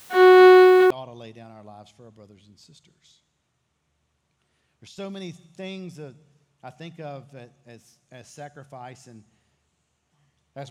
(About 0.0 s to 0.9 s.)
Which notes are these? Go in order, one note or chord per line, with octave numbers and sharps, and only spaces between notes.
F#4